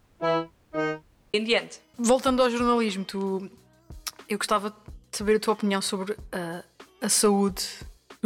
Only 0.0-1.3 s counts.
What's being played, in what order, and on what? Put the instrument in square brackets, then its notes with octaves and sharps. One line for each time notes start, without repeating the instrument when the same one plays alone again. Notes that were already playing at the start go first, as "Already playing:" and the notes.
[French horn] E3 [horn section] E4
[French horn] D#3 [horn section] D#4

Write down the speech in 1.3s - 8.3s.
em diante. Voltando ao jornalismo, tu, eu gostava de saber a tua opinião sobre uh, a saúde o